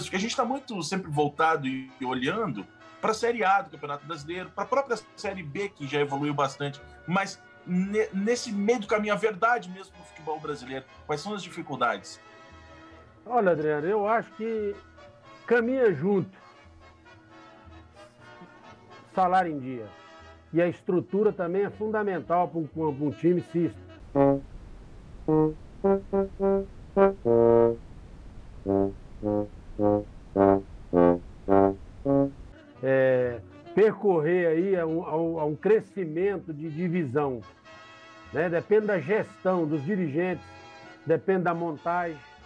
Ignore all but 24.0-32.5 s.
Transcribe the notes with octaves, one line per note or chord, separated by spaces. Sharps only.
C#3
D#3
G3
G3
G3
G3
A#2
G2
G#2
G#2
G2
F2
G2
C#3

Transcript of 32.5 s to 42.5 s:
é, percorrer aí a um, a um, crescimento de divisão. Né? Depende da gestão dos dirigentes, depende da montagem.